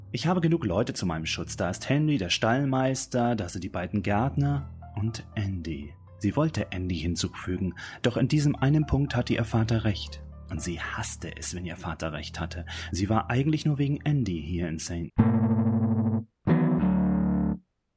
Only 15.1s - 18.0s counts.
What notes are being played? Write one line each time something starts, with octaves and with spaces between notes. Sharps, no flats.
G#2 B2 A3 A#3
D#3 E3 F#3 B3
D2 F#3